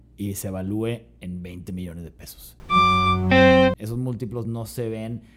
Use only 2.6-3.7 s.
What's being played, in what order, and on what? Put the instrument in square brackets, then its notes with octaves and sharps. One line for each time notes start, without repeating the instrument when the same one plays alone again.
[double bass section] F#2 F#3 [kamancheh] D6
[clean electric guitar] C4 [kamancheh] C5